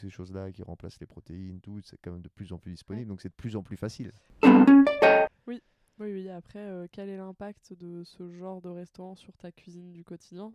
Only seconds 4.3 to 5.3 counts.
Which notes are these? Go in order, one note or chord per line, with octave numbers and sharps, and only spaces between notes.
G3 B3 C4 D4 A4
C#4
D5
A4 C#5 D#5 G5